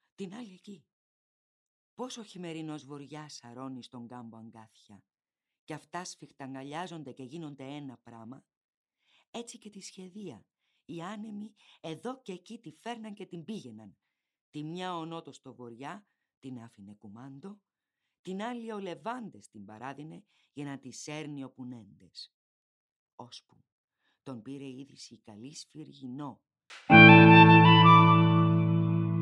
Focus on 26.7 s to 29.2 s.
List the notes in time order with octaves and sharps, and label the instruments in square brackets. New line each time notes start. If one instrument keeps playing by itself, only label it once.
[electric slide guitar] A2 E3 A3 D4 [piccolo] G5
[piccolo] A5
A5
A5
B5
D6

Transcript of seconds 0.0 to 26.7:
την άλλη εκεί. Πόσο χειμερινός βοριάς σαρώνει στον κάμπο αγκάθια και αυτά σφιχτα αγκαλιάζονται και γίνονται ένα πράμα, έτσι και τη σχεδία οι άνεμοι εδώ και εκεί τη φέρναν και την πήγαιναν. Τη μια ο Νότος στο βοριά την άφηνε κουμάντο, την άλλη ο Λεβάντες την παράδεινε για να τη σέρνει ο Πουνέντες. Ώσπου τον πήρε είδηση η καλή σφυργινό,